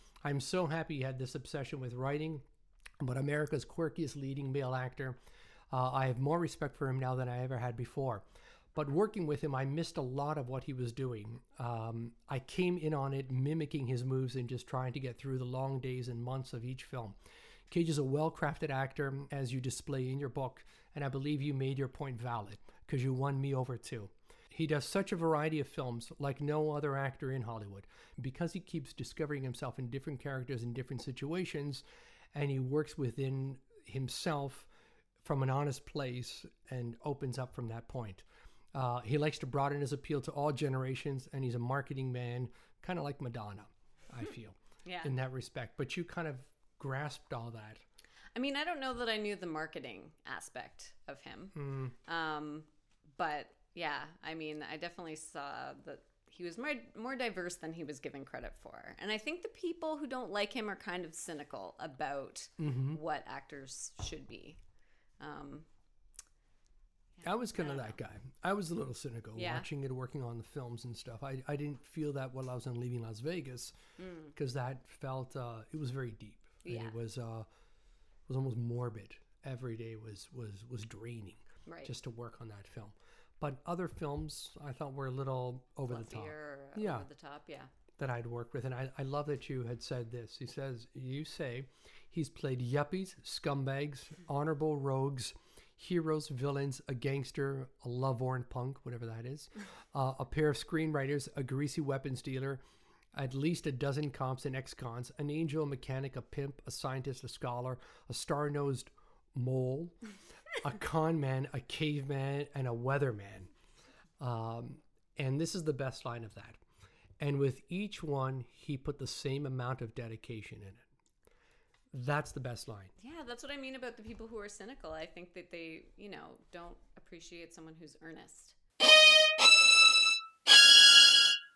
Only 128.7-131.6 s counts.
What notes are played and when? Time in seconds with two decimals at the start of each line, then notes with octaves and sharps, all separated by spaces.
128.83 D#5
129.41 E6
130.48 F6 F#6 G#6